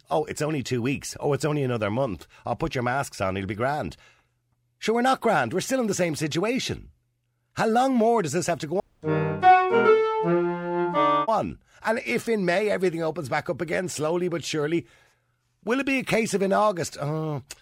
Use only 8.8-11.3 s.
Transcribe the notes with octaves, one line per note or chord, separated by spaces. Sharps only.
G2 D#3
F#4
B2 G#3 A#4
A4
F3
D3 D4 D#4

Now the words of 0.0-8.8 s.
oh, it's only two weeks. Oh, it's only another month. I'll put your masks on. It'll be grand. Sure, we're not grand. We're still in the same situation. How long more does this have to go